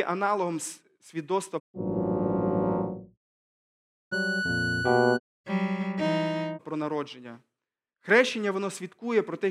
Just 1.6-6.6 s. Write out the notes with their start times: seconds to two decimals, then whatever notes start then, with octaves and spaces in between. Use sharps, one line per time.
1.77 A1 G2 A#2 F3 F#3
4.12 F#3 G3 F#6
4.45 F2 A#2
4.85 B2 A#3 B3 G4
5.47 F#3 G3
5.98 E3 D#4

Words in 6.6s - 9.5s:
про народження. Хрещення воно свідкує про те,